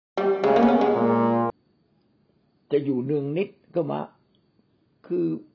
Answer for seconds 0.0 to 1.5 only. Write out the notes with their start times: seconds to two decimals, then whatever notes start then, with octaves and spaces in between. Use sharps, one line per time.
0.17 G3
0.43 C#3 G#3
0.56 A#3
0.63 B3
0.68 C#4
0.81 G#3
0.94 A#2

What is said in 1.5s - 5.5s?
จะอยู่เนืองนิดก็มาคือ